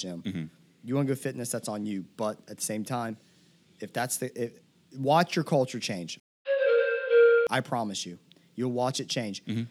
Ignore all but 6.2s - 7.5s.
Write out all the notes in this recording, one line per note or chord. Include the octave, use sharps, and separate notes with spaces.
C#5
C5
A#4
C5
A#4